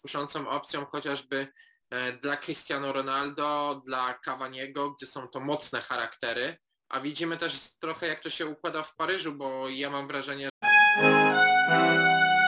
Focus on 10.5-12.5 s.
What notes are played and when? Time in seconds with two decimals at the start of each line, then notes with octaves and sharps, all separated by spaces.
10.64 G#5
10.99 D#3 G#3 C4 G#5
11.33 F#5
11.67 E3 G3 C4 F#5